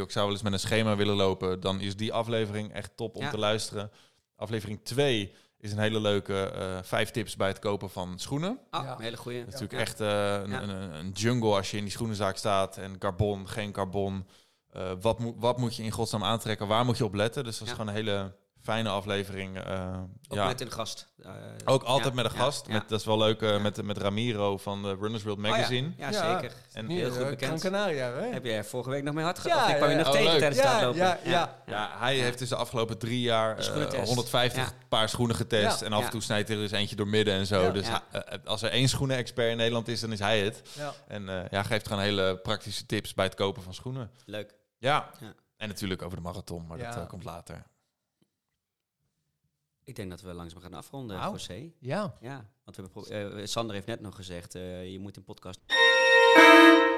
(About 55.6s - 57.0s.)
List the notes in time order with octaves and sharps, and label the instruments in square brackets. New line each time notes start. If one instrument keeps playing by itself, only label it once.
[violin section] A#4 C5 A#6
[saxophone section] D#4 E4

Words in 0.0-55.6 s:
ik zou wel eens met een schema willen lopen, dan is die aflevering echt top om Ja. te luisteren. Aflevering 2 is een hele leuke eh, vijf tips bij het kopen van schoenen. Ah, Ja. een hele. Dat is natuurlijk Ja. echt eh, een, Ja. een, een jungle als je in die schoenenzaak staat en carbon, geen carbon. Eh, wat, moet wat moet je in godsnaam aantrekken? Waar moet je op letten? Dus dat is Ja. gewoon een hele fijne aflevering. eh, Ook ja. met een gast. Eh, Ook altijd ja, met een gast. ja. Met, dat is wel leuk, eh, Ja. met, met Ramiro van de Runners World Oh ja, Magazine. Ja, Ja. zeker. En Nu, heel goed bekend. Canaria, hè? Heb jij vorige week nog mee hard Ja, gehad? ik kwam je ja. nog Oh, tegen leuk. tijdens het Ja, ja, ja. Ja, hij heeft dus de afgelopen drie jaar De eh, schoenentest. 150 Ja. paar schoenen getest. Ja. En af en toe snijdt hij er eens eentje door midden en zo. Ja. Dus Ja. hij- als er één schoenen-expert in Nederland is, dan is hij het. Ja. En eh, ja, geeft gewoon hele praktische tips bij het kopen van schoenen. Leuk. Ja, Ja. en natuurlijk over de marathon, maar dat komt later. Ik denk dat we langzaam gaan afronden, Nou. José. Ja. Ja, want we pro- eh, Sander heeft net nog gezegd, eh, je moet een podcast